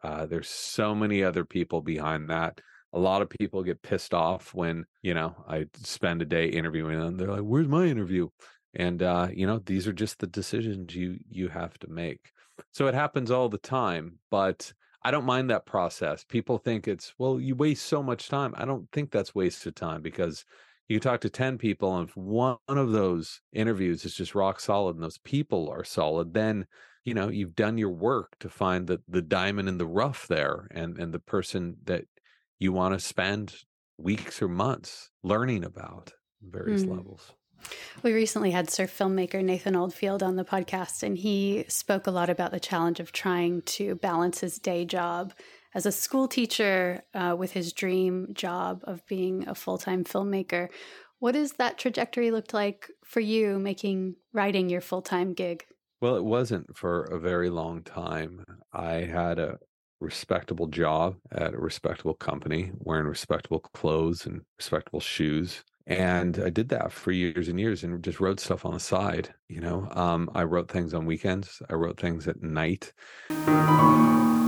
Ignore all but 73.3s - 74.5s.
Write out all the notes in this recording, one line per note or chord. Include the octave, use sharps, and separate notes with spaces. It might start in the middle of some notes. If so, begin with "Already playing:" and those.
Already playing: D#3 D#4
D#3
B5
A#2 C#6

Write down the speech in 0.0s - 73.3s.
Uh, there's so many other people behind that. A lot of people get pissed off when, you know, I spend a day interviewing them. They're like, where's my interview? And, uh, you know, these are just the decisions you, you have to make. So it happens all the time, but I don't mind that process. People think it's, well, you waste so much time. I don't think that's wasted time because you talk to 10 people and if one of those interviews is just rock solid and those people are solid then you know you've done your work to find the the diamond in the rough there and and the person that you want to spend weeks or months learning about various mm. levels we recently had surf filmmaker Nathan Oldfield on the podcast, and he spoke a lot about the challenge of trying to balance his day job as a school teacher uh, with his dream job of being a full time filmmaker. What does that trajectory look like for you, making writing your full time gig? Well, it wasn't for a very long time. I had a respectable job at a respectable company, wearing respectable clothes and respectable shoes. And I did that for years and years and just wrote stuff on the side. You know, um, I wrote things on weekends, I wrote things at night.